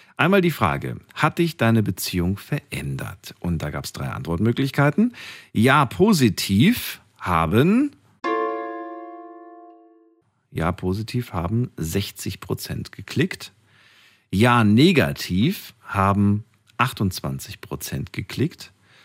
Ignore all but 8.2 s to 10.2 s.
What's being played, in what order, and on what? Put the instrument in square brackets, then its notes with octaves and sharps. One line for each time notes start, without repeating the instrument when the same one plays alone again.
[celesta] E4 A4 [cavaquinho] F4 C#5